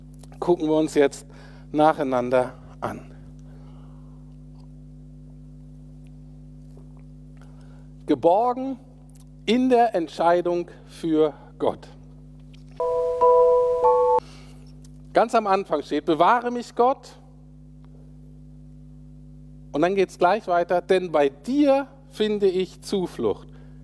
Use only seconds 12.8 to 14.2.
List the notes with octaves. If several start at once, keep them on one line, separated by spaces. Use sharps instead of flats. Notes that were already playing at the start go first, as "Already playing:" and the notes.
Already playing: B4 E5 B5
B4 E5 B5
B4 A5 C#6